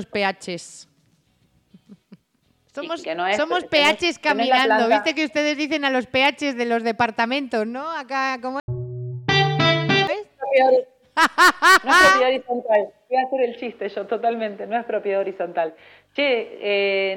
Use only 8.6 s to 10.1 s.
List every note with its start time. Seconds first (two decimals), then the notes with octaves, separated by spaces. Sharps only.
8.68 B2
9.29 D3 G4
9.60 E4
9.90 G4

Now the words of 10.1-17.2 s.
es? No es propiedad horizontal. Voy a hacer el chiste yo totalmente, no es propiedad horizontal. Che, eh,